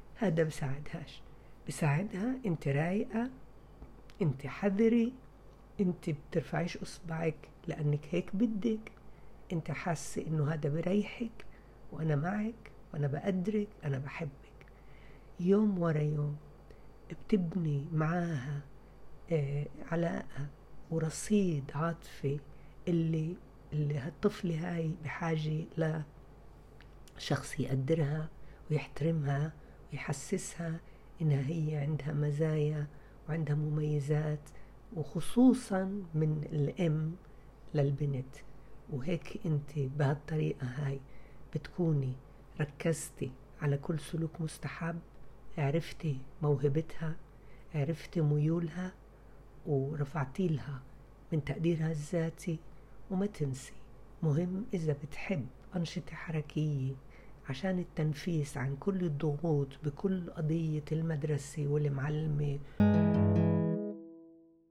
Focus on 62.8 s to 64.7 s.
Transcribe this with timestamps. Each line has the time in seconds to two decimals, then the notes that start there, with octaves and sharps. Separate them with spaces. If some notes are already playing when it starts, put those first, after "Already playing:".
Already playing: G2 G#3
62.94 E3
63.14 G2
63.36 E3